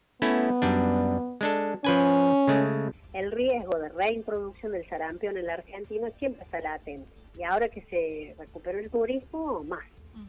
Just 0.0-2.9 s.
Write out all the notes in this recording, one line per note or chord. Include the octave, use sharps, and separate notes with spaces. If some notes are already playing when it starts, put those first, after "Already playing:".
A3 B3 C#4 E4
F#2 G3 D4
G#3 D4 A4
F3 C#4 B4 G#5
C#3 G#3 A3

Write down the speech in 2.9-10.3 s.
el riesgo de reintroducción del sarampión en la Argentina siempre está latente. Y ahora que se recuperó el turismo, más.